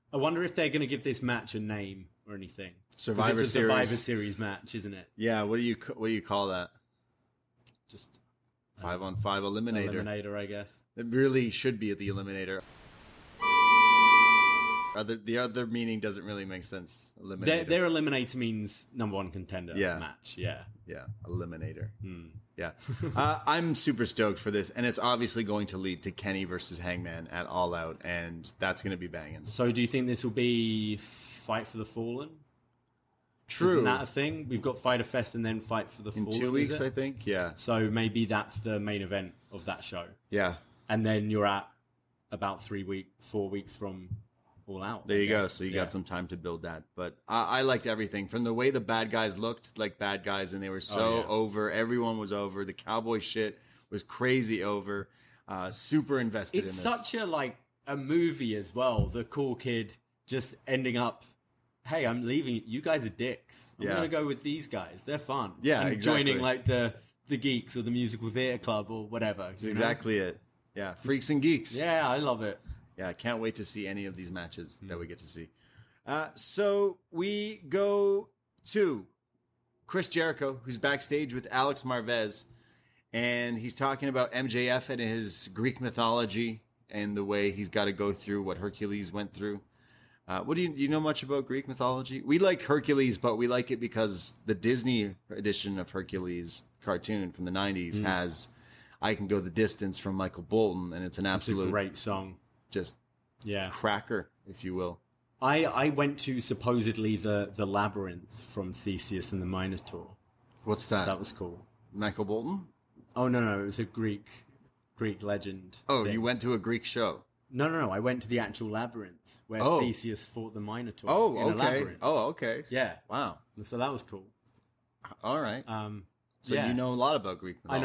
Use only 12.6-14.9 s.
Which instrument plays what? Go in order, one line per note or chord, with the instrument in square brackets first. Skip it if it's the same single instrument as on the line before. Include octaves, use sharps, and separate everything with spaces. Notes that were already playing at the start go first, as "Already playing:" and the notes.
[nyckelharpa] B5 D6